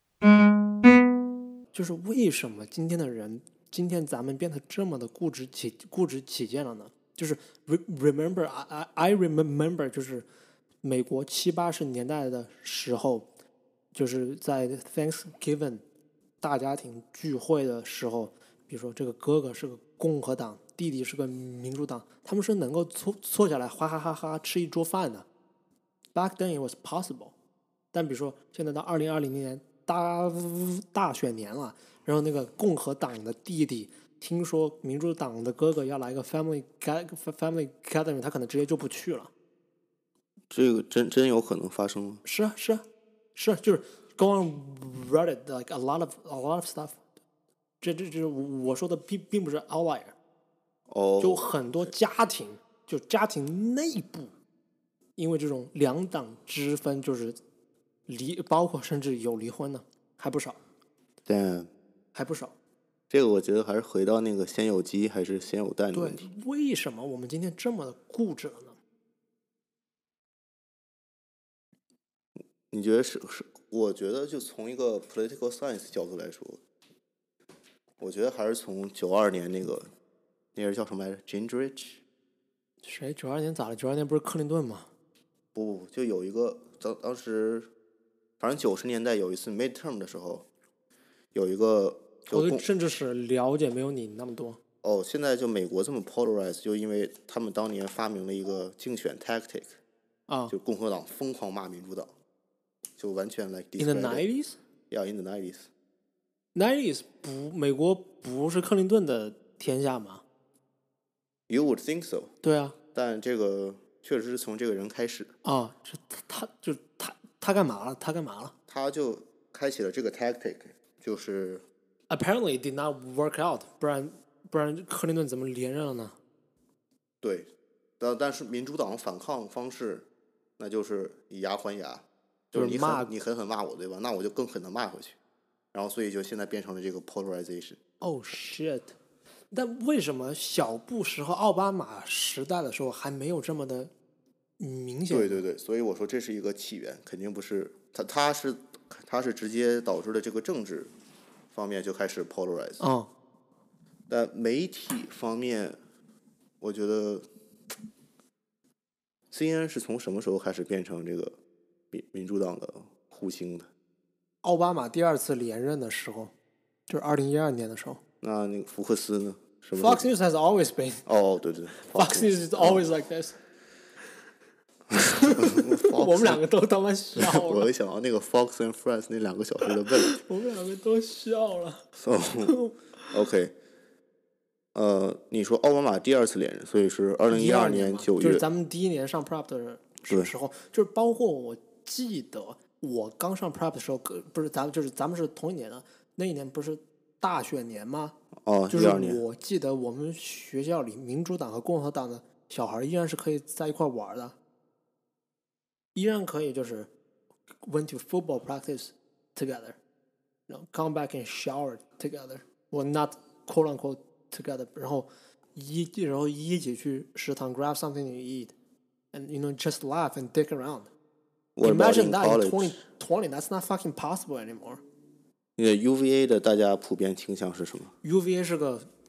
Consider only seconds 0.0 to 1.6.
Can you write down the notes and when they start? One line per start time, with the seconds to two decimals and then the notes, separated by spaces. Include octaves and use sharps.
0.22 G#3
0.84 B3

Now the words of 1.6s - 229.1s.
就是为什么今天的人，今天咱们变得这么的固执起固执起见了呢？就是 re remember I I I remember 就是 美国七八十年代的时候，就是在 Thanksgiving 大家庭聚会的时候，比如说这个哥哥是个共和党，弟弟是个民主党，他们是能够坐坐下来哈哈哈哈吃一桌饭的。Back then it was possible。但比如说现在到二零二零年大大选年了，然后那个共和党的弟弟听说民主党的哥哥要来个 family family gathering，他可能直接就不去了。这个真真有可能发生吗？是啊，是啊，是啊，就是 go on Reddit like a lot of a lot of stuff 这。这这这，我说的并并不是 outlier，哦，就很多家庭，就家庭内部，因为这种两党之分，就是离，包括甚至有离婚的，还不少，但还不少。这个我觉得还是回到那个先有鸡还是先有蛋的问题。，为什么我们今天这么的固执了呢？你觉得是是？我觉得就从一个 political science 角度来说，我觉得还是从九二年那个 那人叫什么来着？Gingrich？谁？九二年咋了？九二年不是克林顿吗？不不不，就有一个当当时，反正九十年代有一次 midterm 的时候，有一个就我对共政治史了解没有你那么多。哦，现在就美国这么 polarized，就因为他们当年发明了一个竞选 tactic，啊就共和党疯狂骂民主党，就完全 like，in the discredit nineties。yeah in the nineties。nineties 不，美国不是克林顿的天下吗？You would think so，对啊，但这个确实是从这个人开始，啊，是他，他就他他干嘛了？他干嘛了他就 开启了这个 tactic，就是？Apparently did not work out，不然 不然克林顿怎么连任了呢？对，但但是民主党反抗方式，那就是以牙还牙，就是你骂狠你狠狠骂我，对吧？那我就更狠的骂回去，然后所以就现在变成了这个 polarization。Oh shit！但为什么小布什和奥巴马时代的时候还没有这么的明显？对对对，所以我说这是一个起源，肯定不是他，他是他是直接导致了这个政治 方面就开始 polarize，、嗯，但媒体方面，我觉得 CNN 是从什么时候开始变成这个 民民主党的护星的？奥巴马第二次连任的时候，就是二零一二年的时候。那那个福克斯呢？Fox News has always been 哦，对对 Fox News is always like this。我们两个都他妈笑了，我一想到那个 Fox and Friends 那两个小时的问题我们两个都笑了。，so OK，呃，你说奥巴马第二次连任，所以是二零一二年嘛九月，就是咱们第一年上 Prop 的对时候，就是包括我记得我刚上 prep 的时候，可不是咱们就是咱们是同一年的，那一年不是大选年吗？哦，就是我记得我们学校里民主党和共和党的小孩儿依然是可以在一块儿玩的，依然可以就是 went to football practice together, you know, come back and shower together, or not quote unquote together，然后 一然后一起去食堂 grab something to eat, and you know just laugh and dick around. What Imagine in that in college？2020, that's not fucking possible anymore. 那个 UVA 的大家普遍倾向是什么？UVA 是个